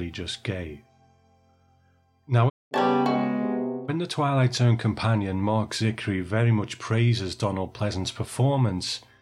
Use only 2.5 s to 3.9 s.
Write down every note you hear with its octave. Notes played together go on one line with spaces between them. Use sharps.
C#3 G3 B3 G4 C#5 A5
G#3 F#4
C3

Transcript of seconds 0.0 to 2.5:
he just gave. Now,